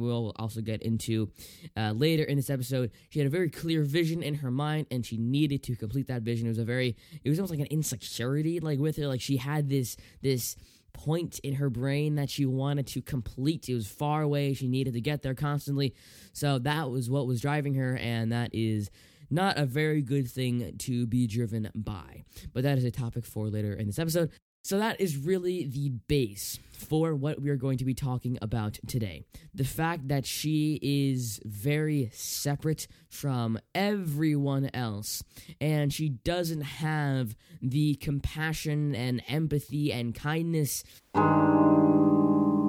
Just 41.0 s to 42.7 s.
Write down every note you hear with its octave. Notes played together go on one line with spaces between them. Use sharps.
G2 D#3 G#3